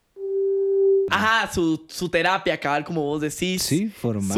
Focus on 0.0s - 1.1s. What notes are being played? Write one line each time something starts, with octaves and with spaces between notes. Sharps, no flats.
G4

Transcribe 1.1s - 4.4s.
Ajá, su, su terapia, cabal, como vos decís. Sí, formar.